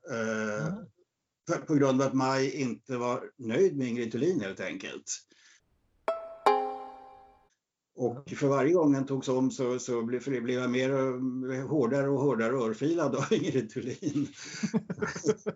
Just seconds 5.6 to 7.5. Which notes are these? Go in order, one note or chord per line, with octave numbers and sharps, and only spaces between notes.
E5
C4 G#4